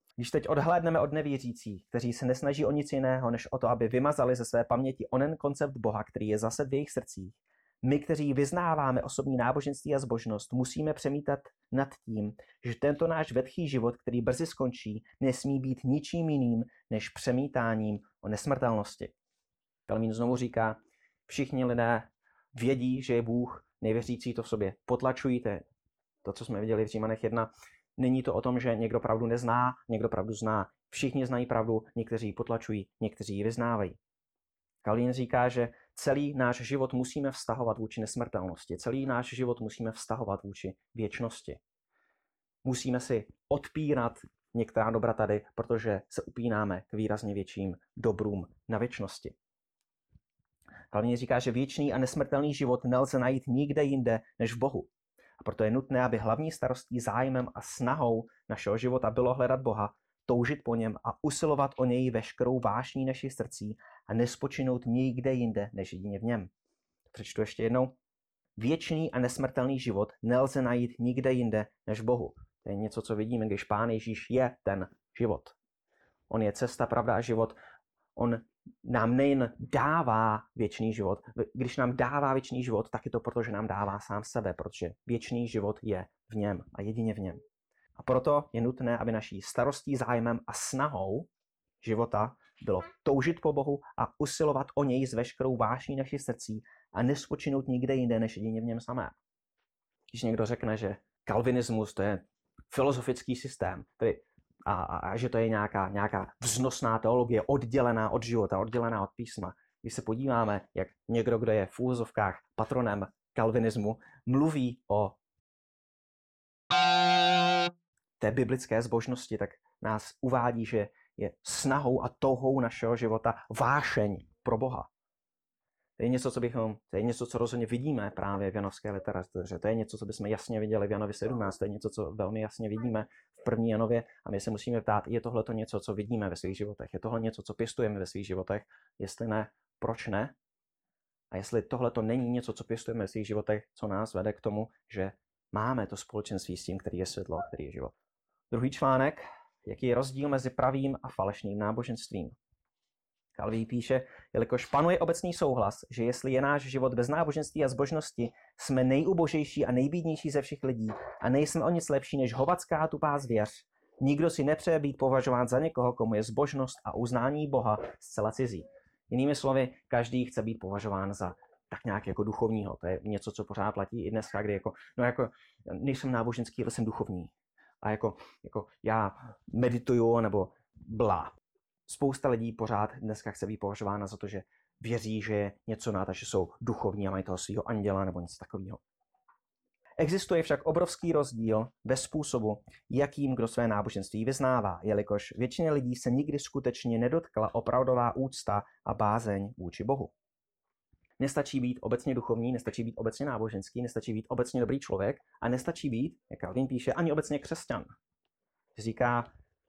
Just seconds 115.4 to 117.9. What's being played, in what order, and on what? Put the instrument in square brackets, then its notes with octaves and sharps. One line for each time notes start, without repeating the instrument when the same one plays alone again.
[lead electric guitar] F3 [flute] F#5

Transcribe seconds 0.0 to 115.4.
když teď odhlédneme od nevěřících, kteří se nesnaží o nic jiného, než o to, aby vymazali ze své paměti onen koncept Boha, který je zase v jejich srdcích, my, kteří vyznáváme osobní náboženství a zbožnost, musíme přemítat nad tím, že tento náš vetchý život, který brzy skončí, nesmí být ničím jiným než přemítáním o nesmrtelnosti. Kalmín znovu říká, všichni lidé vědí, že je Bůh, nevěřící to v sobě potlačují, to, to co jsme viděli v Římanech 1. Není to o tom, že někdo pravdu nezná, někdo pravdu zná. Všichni znají pravdu, někteří ji potlačují, někteří ji vyznávají. Kalín říká, že celý náš život musíme vztahovat vůči nesmrtelnosti, celý náš život musíme vztahovat vůči věčnosti. Musíme si odpírat některá dobra tady, protože se upínáme k výrazně větším dobrům na věčnosti. Hlavně říká, že věčný a nesmrtelný život nelze najít nikde jinde než v Bohu. A proto je nutné, aby hlavní starostí, zájmem a snahou našeho života bylo hledat Boha, toužit po něm a usilovat o něj veškerou vášní našich srdcí a nespočinout nikde jinde než jedině v něm. Přečtu ještě jednou. Věčný a nesmrtelný život nelze najít nikde jinde než Bohu. To je něco, co vidíme, když Pán Ježíš je ten život. On je cesta, pravda a život. On nám nejen dává věčný život. Když nám dává věčný život, tak je to proto, že nám dává sám sebe, protože věčný život je v něm a jedině v něm. A proto je nutné, aby naší starostí, zájmem a snahou života bylo toužit po Bohu a usilovat o něj s veškerou vášní našich srdcí a nespočinout nikde jinde, než jedině v něm samém. Když někdo řekne, že kalvinismus to je filozofický systém, tedy a, a, a že to je nějaká, nějaká vznosná teologie, oddělená od života, oddělená od písma. Když se podíváme, jak někdo, kdo je v úvozovkách patronem kalvinismu, mluví o